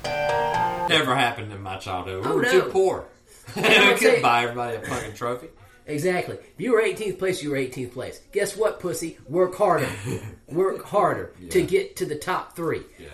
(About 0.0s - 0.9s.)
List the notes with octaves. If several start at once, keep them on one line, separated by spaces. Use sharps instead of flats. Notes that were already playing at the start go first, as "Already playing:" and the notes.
D3 G5
A#3
F3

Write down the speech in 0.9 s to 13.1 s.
that never happened in my childhood. We Oh, were no. too poor. we couldn't buy everybody a fucking trophy. Exactly. If you were 18th place, you were 18th place. Guess what, pussy? Work harder. Work harder to get to the top three. Yeah.